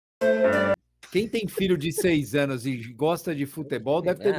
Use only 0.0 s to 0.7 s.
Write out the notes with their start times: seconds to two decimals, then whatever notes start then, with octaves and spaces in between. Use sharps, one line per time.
0.21 A3 C5
0.44 G2
0.53 D5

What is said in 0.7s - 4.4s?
Quem tem filho de seis anos e gosta de futebol deve ter É.